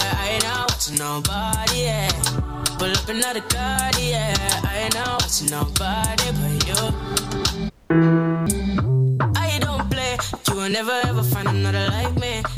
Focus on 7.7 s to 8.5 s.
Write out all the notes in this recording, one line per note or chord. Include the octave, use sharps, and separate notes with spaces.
E3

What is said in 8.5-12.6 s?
I don't play. You will never ever find another like me,